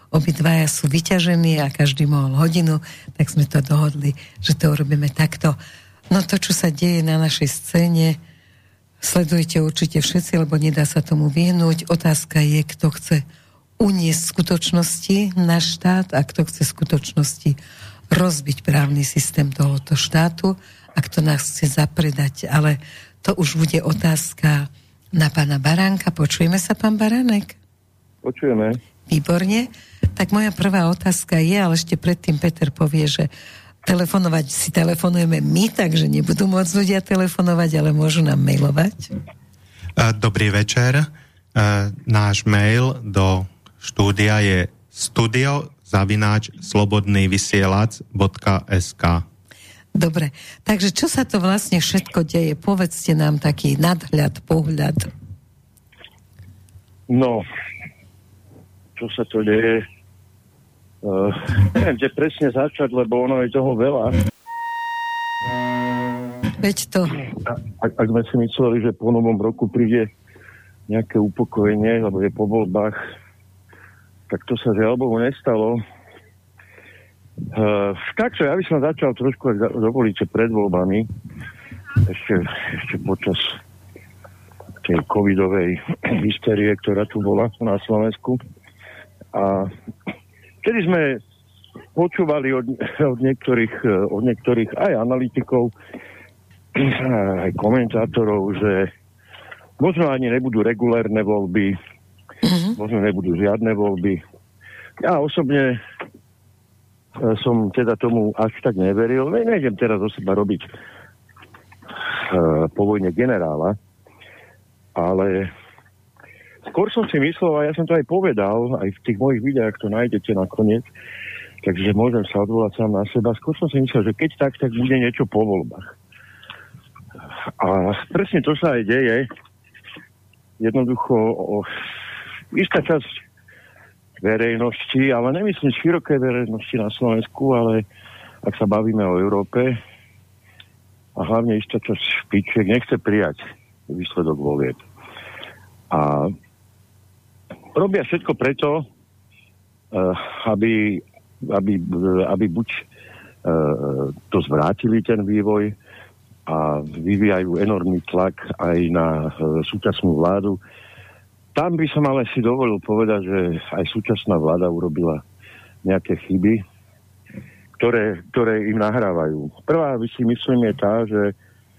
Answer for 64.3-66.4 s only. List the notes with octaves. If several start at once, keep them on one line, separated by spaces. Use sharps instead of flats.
A#5
B2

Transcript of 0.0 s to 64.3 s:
obidvaja sú vyťažení a každý mohol hodinu, tak sme to dohodli, že to urobíme takto. No to, čo sa deje na našej scéne, sledujete určite všetci, lebo nedá sa tomu vyhnúť. Otázka je, kto chce uniesť skutočnosti na štát a kto chce skutočnosti rozbiť právny systém tohoto štátu a kto nás chce zapredať. Ale to už bude otázka na pána Baránka. Počujeme sa, pán Baránek? Počujeme. Výborne. Tak moja prvá otázka je, ale ešte predtým Peter povie, že telefonovať si telefonujeme my, takže nebudú môcť ľudia telefonovať, ale môžu nám mailovať. Dobrý večer. Náš mail do štúdia je studio zavináč slobodnývysielac.sk Dobre, takže čo sa to vlastne všetko deje? Povedzte nám taký nadhľad, pohľad. No, čo sa to deje? Uh, neviem, kde presne začať, lebo ono je toho veľa.